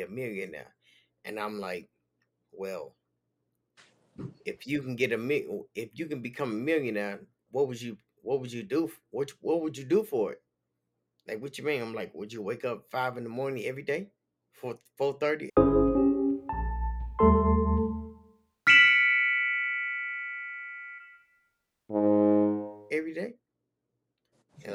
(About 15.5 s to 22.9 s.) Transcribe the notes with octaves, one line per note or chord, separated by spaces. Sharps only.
G1 C#4 E4 G#4 C5 D#6
C#4 G4
A#1 A5
D#2 G3 A3 A4 A5 C6
F6 B6 C#7 D7 E7 F#7
G#2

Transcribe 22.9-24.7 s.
every day and